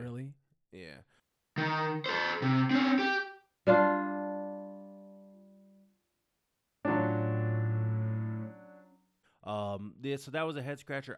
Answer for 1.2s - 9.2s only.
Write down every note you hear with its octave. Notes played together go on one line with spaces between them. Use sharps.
D#3
A4 C5
C3
C4 C#4
G4
G3 D4 F4
A2 F#3 C#4 D4 F4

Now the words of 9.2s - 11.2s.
Um. Yeah. So that was a head scratcher.